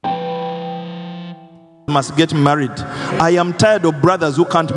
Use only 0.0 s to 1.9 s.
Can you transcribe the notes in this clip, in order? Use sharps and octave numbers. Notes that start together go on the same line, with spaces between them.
E3 F3 C#5 G5 A5 B5